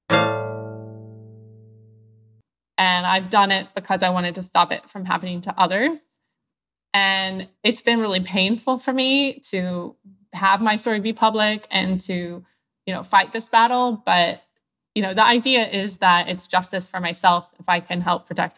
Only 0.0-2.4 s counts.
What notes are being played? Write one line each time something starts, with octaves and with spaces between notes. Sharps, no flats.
A2 G3 A3 F5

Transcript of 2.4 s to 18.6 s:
And I've done it because I wanted to stop it from happening to others. And it's been really painful for me to have my story be public and to, you know, fight this battle. But, you know, the idea is that it's justice for myself if I can help protect